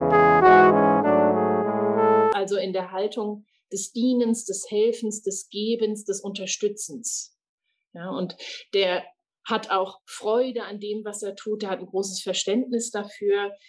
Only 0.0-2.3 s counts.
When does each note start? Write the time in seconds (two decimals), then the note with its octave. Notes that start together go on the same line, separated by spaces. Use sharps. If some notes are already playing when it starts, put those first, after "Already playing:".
Already playing: E2 C#3 E3 G#3
0.11 G#4
0.41 G#2 E3 G#3 F#4
0.72 C#4
1.02 G#2 F#3 A3 D4
1.33 G#4
1.64 A2 G#3
1.94 A4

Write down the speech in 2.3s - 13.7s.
also in der Haltung des Dienens, des Helfens, des Gebens, des Unterstützens. Ja, und der hat auch Freude an dem, was er tut. Er hat ein großes Verständnis dafür,